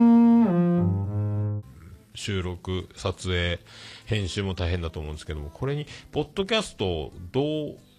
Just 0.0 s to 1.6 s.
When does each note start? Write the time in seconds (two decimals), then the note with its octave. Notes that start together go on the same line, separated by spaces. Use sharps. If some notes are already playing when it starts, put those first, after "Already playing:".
Already playing: A#3
0.48 F3
0.77 G2
1.08 G#2